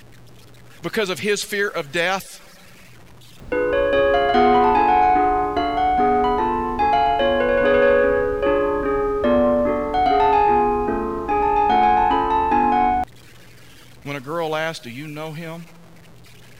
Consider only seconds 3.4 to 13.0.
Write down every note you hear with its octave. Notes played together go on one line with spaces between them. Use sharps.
D4 F4 G#4 B4
C#5
C#4 F4 G#4 C#5
F5
F5
B3 F4 G#4 F#5
B5
A5
D4 F4 A4 G#5
F#5
F#5
D4 F4 G#4
D4 F#4 A4 F5
F#5
B3 D4 G#4 F#5
B5
B3 F4 A4 A5
D4 F#4 A4 G#5
F5
F5
B3 F4 A4 C#5
B4
C#5
B4
B3 D4 G#4 C#5
B4
C#5
B4
C#4 G#4
D4 F4 G#4 C#5
C#4 G#4
B3 F4 A4 D5
D4 F#4 A4
F#5
C#4 G#4 F5
A5
G#5
B3 F4 G#4
A3 C#4 F4 A4
D4 G#4 G#5
A5
G#5
A3 C#4 F4 A4 F#5
G#5
A5
C#4 F4 A4 B5
A5
B3 D4 F4 A4 G#5
F#5